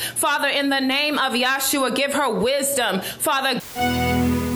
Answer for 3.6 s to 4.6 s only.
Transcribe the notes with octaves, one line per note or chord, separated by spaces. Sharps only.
E2 B2 G#3 B3 F#5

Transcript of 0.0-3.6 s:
Father, in the name of Yahshua, give her wisdom. Father,